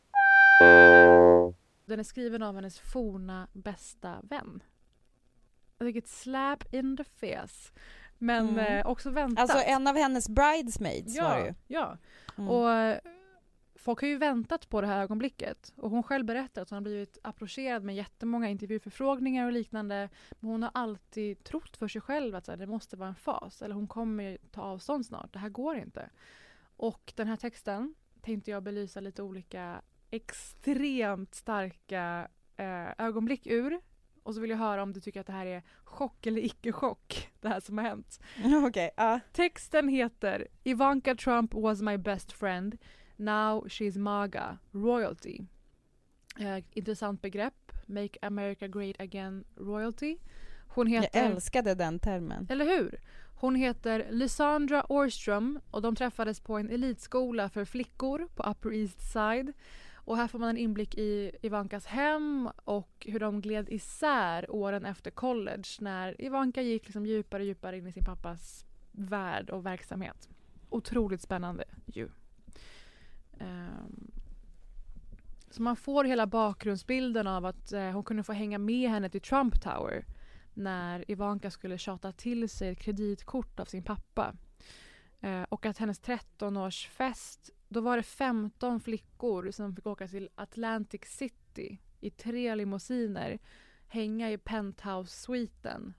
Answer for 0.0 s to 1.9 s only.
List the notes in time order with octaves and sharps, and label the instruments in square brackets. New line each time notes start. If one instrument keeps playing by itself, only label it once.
[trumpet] G5
[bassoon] F2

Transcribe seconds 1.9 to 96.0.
den är skriven av hennes forna bästa vän. Jag tycker ett slap in the face. Men Mm. eh, också väntat. Alltså en av hennes bridesmaids var det ja, ju. ja. Mm. Och eh, folk har ju väntat på det här ögonblicket. Och hon själv berättar att hon har blivit approcherad med jättemånga intervjuförfrågningar och liknande. Men hon har alltid trott för sig själv att så här, det måste vara en fas. Eller hon kommer ta avstånd snart. Det här går inte. Och den här texten tänkte jag belysa lite olika extremt starka eh, ögonblick ur. Och så vill jag höra om du tycker att det här är chock eller icke-chock, det här som har hänt. Okej, ja. Texten heter Ivanka Trump was my best friend. Now she's MAGA, royalty. Eh, intressant begrepp. Make America great again, royalty. Hon Jag heter... älskade den termen. Eller hur? Hon heter Lysandra Orstrom och de träffades på en elitskola för flickor på Upper East Side. Och här får man en inblick i Ivankas hem och hur de gled isär åren efter college när Ivanka gick liksom djupare och djupare in i sin pappas värld och verksamhet. Otroligt spännande ju. Um, så man får hela bakgrundsbilden av att eh, hon kunde få hänga med henne till Trump Tower när Ivanka skulle tjata till sig ett kreditkort av sin pappa. Eh, och att hennes 13-årsfest, då var det 15 flickor som fick åka till Atlantic City i tre limousiner, hänga i penthouse-sviten